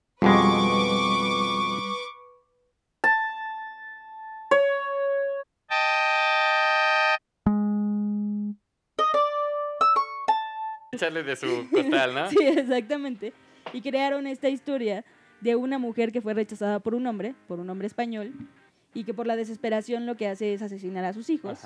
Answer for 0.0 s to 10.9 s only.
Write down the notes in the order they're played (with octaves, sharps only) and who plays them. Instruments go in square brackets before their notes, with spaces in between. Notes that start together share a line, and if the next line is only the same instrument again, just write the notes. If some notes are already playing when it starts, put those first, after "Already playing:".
[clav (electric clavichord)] F2 B2 G#3 [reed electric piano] G3 [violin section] B4 C#6 D6
[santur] A5
C#5
[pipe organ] D#5 G5 A5
[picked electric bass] G#3
[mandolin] D#5
D5
E6
C#6
A5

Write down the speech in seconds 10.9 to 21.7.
echarle de su costal, ¿no? Sí, exactamente. Y crearon esta historia de una mujer que fue rechazada por un hombre, por un hombre español, y que por la desesperación lo que hace es asesinar a sus hijos.